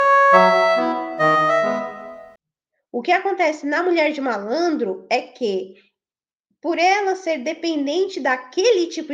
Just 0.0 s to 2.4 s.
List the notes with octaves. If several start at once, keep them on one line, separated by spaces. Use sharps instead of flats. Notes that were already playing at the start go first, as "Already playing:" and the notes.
Already playing: C#5
F#3 E5
B3 E4
D#3 D#5
E5
G#3 B3